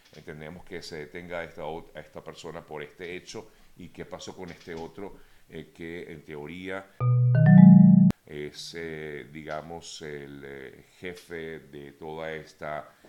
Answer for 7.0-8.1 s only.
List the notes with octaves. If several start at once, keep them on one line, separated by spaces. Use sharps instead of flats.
B2
D#3
F#3
G#3